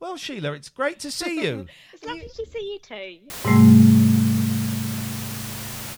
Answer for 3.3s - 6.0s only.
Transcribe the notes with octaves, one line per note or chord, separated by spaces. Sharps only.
G#2 C3 G3 A3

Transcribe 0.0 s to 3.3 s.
Well, Sheila, it's great to see you. It's lovely to see you too.